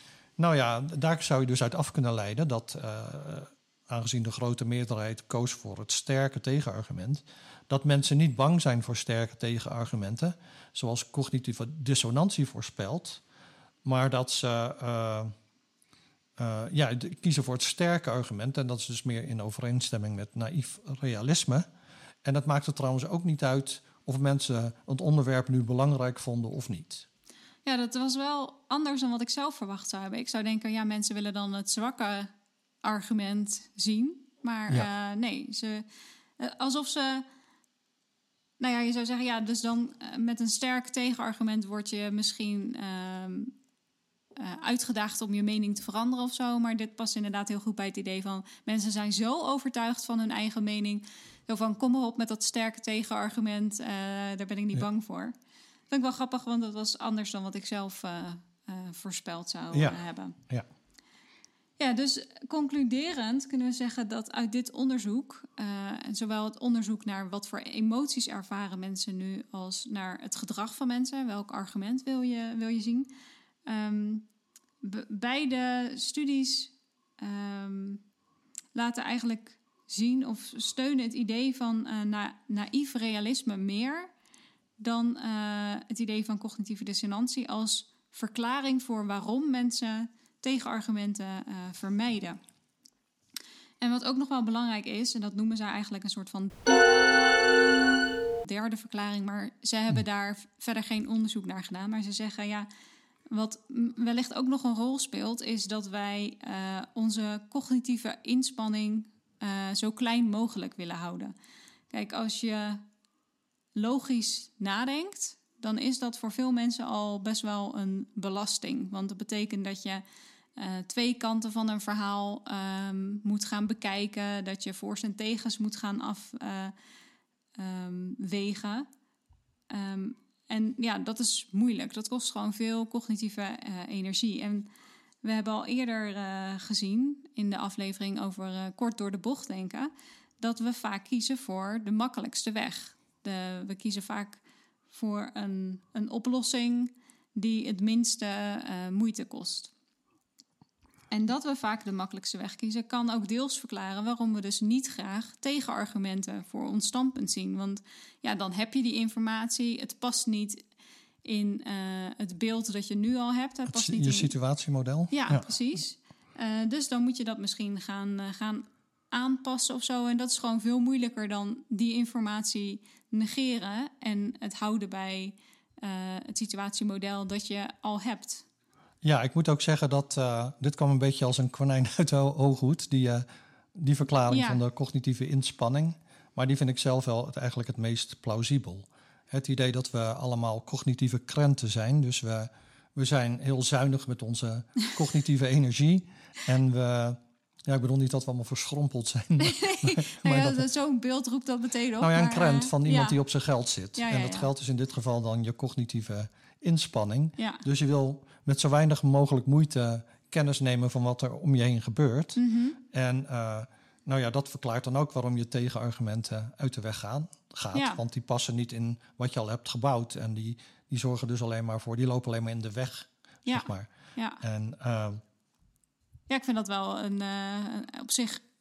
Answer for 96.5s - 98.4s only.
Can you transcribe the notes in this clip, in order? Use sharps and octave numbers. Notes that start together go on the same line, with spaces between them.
C4 F#4 A4 A#4 F5 F#6